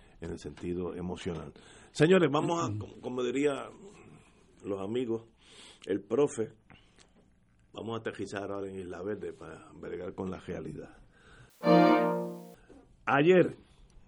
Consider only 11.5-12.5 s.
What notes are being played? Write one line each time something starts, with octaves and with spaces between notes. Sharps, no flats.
F3 A#3 D#4 D5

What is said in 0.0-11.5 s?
en el sentido emocional. Señores, vamos a, como diría los amigos, el profe, vamos a aterrizar ahora en Isla Verde para bregar con la realidad.